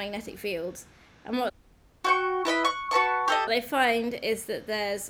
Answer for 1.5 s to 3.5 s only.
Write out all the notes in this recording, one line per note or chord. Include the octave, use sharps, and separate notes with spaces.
F#4 G5 C#6
E4 B4 D#5 B5
C#6 F#6
F#4 B4 A5 C#6
G4 A4 D#5